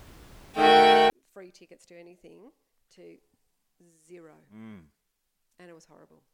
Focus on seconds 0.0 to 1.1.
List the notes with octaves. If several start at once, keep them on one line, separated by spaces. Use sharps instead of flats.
D#3 A3 F#4 G5